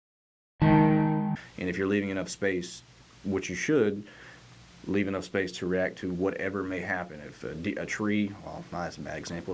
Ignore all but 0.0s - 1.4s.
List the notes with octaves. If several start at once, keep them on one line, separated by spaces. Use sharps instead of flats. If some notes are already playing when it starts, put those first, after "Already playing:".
D#3 G#3 A5